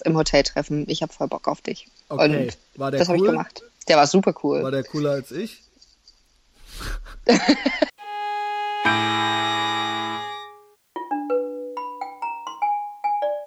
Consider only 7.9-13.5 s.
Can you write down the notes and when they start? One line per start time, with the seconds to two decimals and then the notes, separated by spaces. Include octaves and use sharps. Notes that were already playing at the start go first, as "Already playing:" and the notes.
8.05 G#4
8.85 A2 D6 G6 A#6 D7
10.96 F4
11.11 D4
11.30 B4
11.77 B5
12.01 G5
12.22 A#5
12.47 C6
12.62 G#5
13.04 G#5
13.22 D5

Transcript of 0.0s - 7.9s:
im Hotel treffen? Ich habe voll Bock auf dich. Okay. Und war der das cool? habe ich gemacht. Der war super cool. War der cooler als ich?